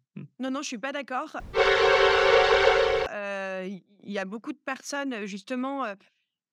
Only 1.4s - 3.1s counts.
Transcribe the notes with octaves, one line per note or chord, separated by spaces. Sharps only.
G4 A4 A#4 C5 C#5 F#5